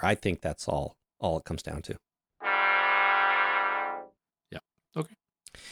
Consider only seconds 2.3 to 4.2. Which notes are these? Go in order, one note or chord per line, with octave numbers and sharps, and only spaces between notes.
F2 G#2 G3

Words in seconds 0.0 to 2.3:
I think that's all all it comes down to.